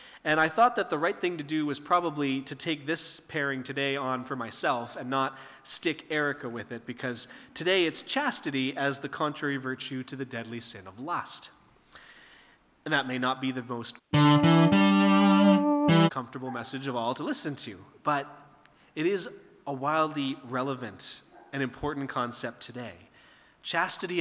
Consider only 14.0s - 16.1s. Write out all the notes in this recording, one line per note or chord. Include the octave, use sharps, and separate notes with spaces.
D3 D4
E3
G3
E3 G3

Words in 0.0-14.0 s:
And I thought that the right thing to do was probably to take this pairing today on for myself and not stick Erica with it, because today it's chastity as the contrary virtue to the deadly sin of lust. And that may not be the most